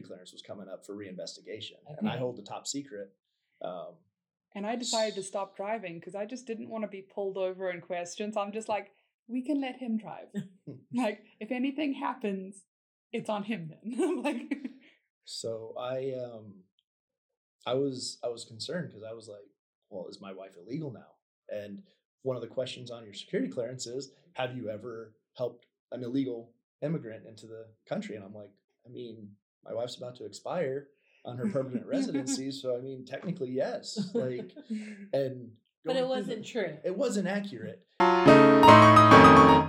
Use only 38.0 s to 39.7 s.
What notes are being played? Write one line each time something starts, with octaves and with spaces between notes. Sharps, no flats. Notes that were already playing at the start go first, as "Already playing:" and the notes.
Already playing: F#3 F4 A5
C#3 A3 D#4
A#5
A2 A3 D#4 C6
C#6
D#6
F2 D#3 F#3 A3 C#4 C#6
D#6
C#6
A#5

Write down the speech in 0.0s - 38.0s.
clearance was coming up for reinvestigation, and I hold the top secret. Um, And I decided to stop driving because I just didn't want to be pulled over and questioned. So I'm just like, we can let him drive. like, if anything happens, it's on him then. like, so I, um, I was I was concerned because I was like, well, is my wife illegal now? And one of the questions on your security clearance is, have you ever helped an illegal immigrant into the country? And I'm like, I mean, my wife's about to expire on her permanent residency, so I mean, technically, yes. Like, and but it wasn't the- true. it wasn't accurate